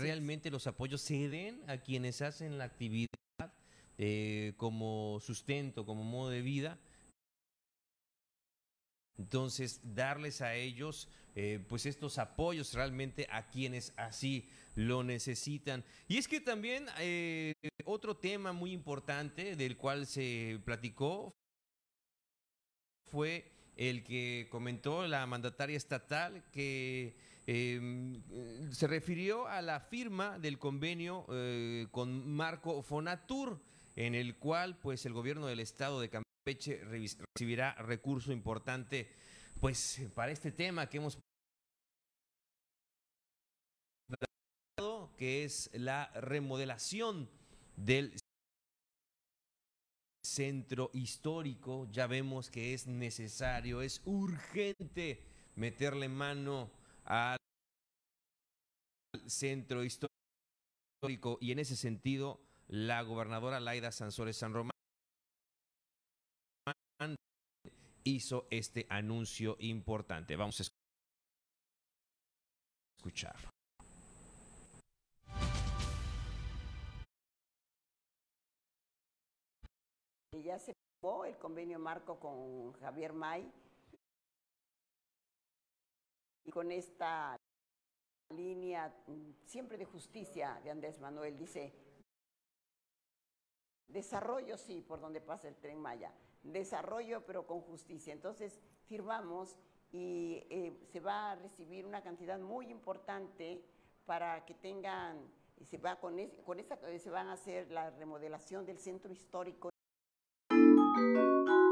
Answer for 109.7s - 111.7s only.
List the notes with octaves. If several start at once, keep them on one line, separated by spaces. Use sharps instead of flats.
G#3 B3 D4 E4 A4
G#5 D#6
A#3 G4 B4
C#4 F#4 D#5 C#6
E4 F#4 G#5 B5 C6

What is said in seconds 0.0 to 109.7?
realmente los apoyos se den a quienes hacen la actividad eh, como sustento, como modo de vida. Entonces, darles a ellos, eh, pues estos apoyos realmente a quienes así lo necesitan. Y es que también eh, otro tema muy importante del cual se platicó fue el que comentó la mandataria estatal que eh, se refirió a la firma del convenio eh, con Marco Fonatur, en el cual pues el gobierno del estado de Campeche revis- recibirá recurso importante pues para este tema que hemos que es la remodelación del centro histórico, ya vemos que es necesario, es urgente meterle mano al centro histórico y en ese sentido la gobernadora Laida Sansores San Román hizo este anuncio importante. Vamos a escuchar. Y ya se firmó el convenio marco con Javier May y con esta línea mm, siempre de justicia de Andrés Manuel dice desarrollo sí por donde pasa el tren Maya desarrollo pero con justicia entonces firmamos y eh, se va a recibir una cantidad muy importante para que tengan se va con, es- eh, se van a hacer la remodelación del centro histórico.